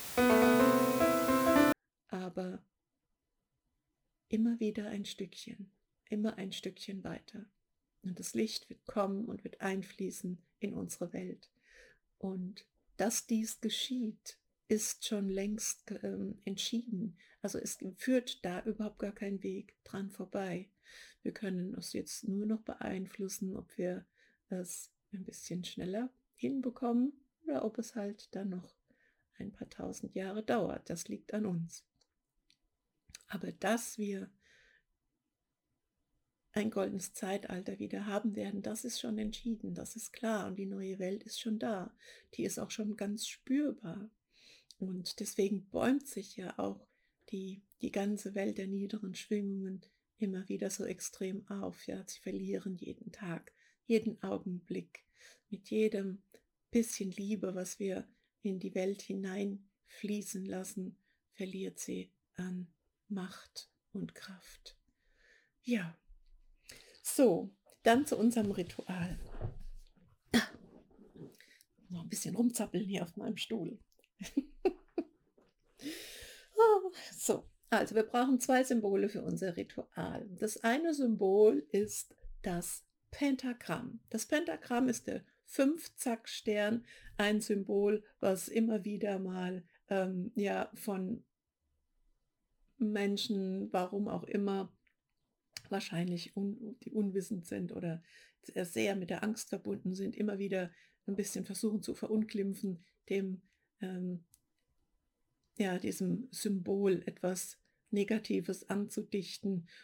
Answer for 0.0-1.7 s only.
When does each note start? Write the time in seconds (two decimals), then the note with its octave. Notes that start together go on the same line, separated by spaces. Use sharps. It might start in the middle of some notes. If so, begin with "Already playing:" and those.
0.17 B3
0.30 A3
0.42 B3
0.59 C4
1.00 E4
1.28 C4
1.46 E4
1.56 D4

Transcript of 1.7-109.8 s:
aber immer wieder ein Stückchen, immer ein Stückchen weiter. Und das Licht wird kommen und wird einfließen in unsere Welt. Und dass dies geschieht, ist schon längst ähm, entschieden. Also es führt da überhaupt gar kein Weg dran vorbei. Wir können uns jetzt nur noch beeinflussen, ob wir es ein bisschen schneller hinbekommen oder ob es halt dann noch ein paar tausend Jahre dauert. Das liegt an uns. Aber dass wir ein goldenes Zeitalter wieder haben werden, das ist schon entschieden, das ist klar und die neue Welt ist schon da. Die ist auch schon ganz spürbar. Und deswegen bäumt sich ja auch die, die ganze Welt der niederen Schwingungen immer wieder so extrem auf. Ja, sie verlieren jeden Tag, jeden Augenblick. Mit jedem bisschen Liebe, was wir in die Welt hineinfließen lassen, verliert sie an Macht und Kraft. Ja, so, dann zu unserem Ritual. Ah, noch ein bisschen rumzappeln hier auf meinem Stuhl. oh, so, also wir brauchen zwei Symbole für unser Ritual. Das eine Symbol ist das Pentagramm. Das Pentagramm ist der Fünf-Zack-Stern, ein Symbol, was immer wieder mal ähm, ja von Menschen, warum auch immer, wahrscheinlich un, die unwissend sind oder sehr mit der Angst verbunden sind, immer wieder ein bisschen versuchen zu verunglimpfen, dem ähm, ja diesem Symbol etwas Negatives anzudichten.